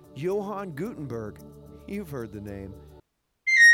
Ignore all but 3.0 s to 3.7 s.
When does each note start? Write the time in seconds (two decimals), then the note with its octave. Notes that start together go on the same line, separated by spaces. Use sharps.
3.47 C7
3.57 A#6